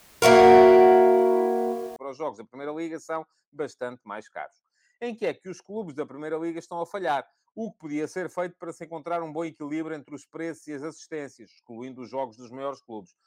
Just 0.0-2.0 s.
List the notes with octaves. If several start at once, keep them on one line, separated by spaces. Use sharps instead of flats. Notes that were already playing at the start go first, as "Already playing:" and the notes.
A#3 E4 F#4 A#4